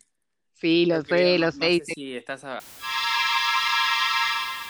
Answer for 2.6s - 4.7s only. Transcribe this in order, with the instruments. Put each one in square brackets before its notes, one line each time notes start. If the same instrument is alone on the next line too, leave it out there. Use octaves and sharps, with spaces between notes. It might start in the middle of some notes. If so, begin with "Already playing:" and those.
[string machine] A#5 C6 D6 E6 G#6